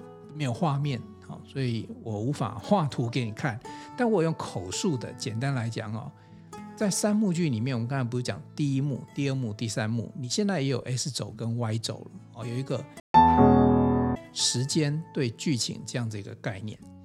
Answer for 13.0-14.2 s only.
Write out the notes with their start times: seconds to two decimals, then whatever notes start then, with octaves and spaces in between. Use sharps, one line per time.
13.14 E2 A5
13.37 B2 G#3 C#4